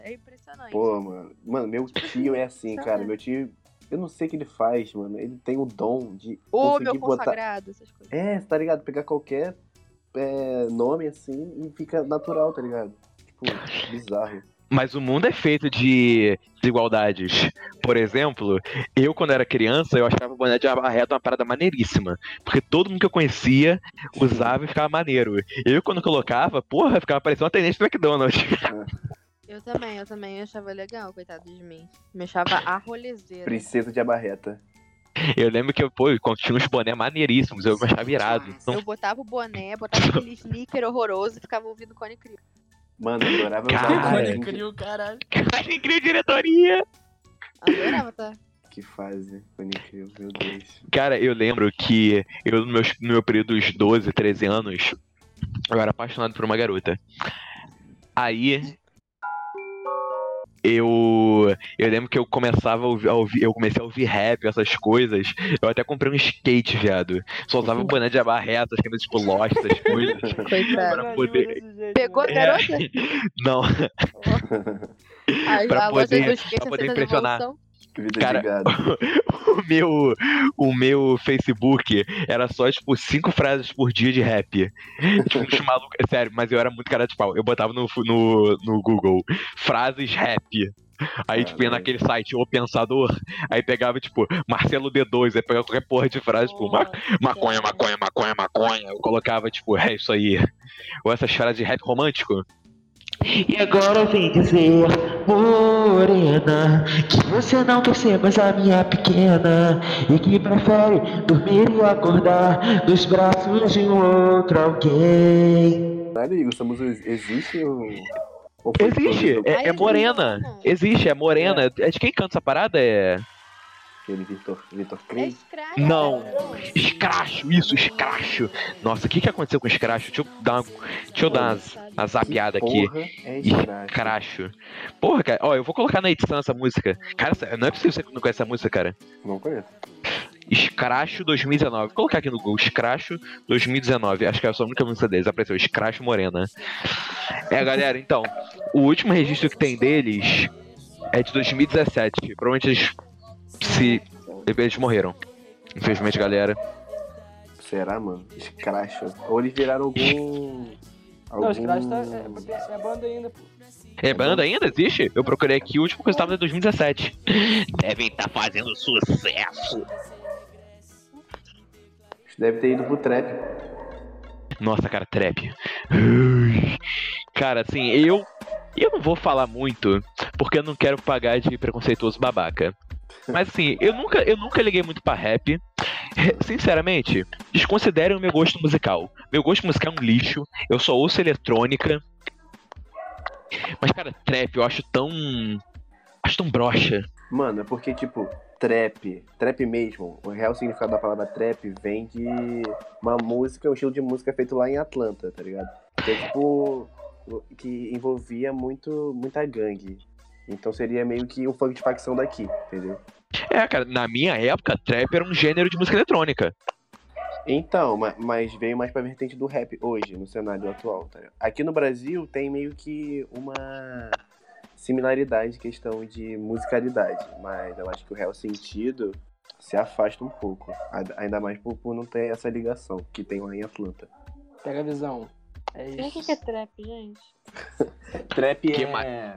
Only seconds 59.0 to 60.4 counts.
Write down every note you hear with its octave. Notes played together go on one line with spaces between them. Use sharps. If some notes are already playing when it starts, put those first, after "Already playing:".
G5 G#5 B5 F6 F#6
G4 D7
C5 C#5 A5 C#6 D#6
C5 D#5 A#5